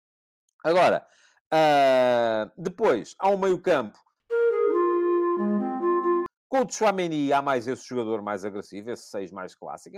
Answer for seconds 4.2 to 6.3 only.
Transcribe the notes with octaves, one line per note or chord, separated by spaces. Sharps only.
A#4
G#4
D#4
F4
G#3
C4
F4
F4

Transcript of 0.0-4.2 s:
Agora, uh, depois, há um meio-campo.